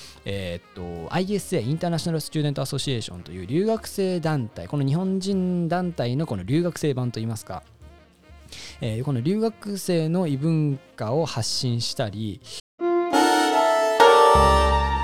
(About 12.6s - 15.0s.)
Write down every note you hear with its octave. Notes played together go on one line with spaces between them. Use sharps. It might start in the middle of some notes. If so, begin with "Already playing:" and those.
F4
C#4 D#4 A4 A#4 F#5
A4 E5
G4 A4 A#4 C#5 D5 F#5 A5 A#5
C#2 A5 A#5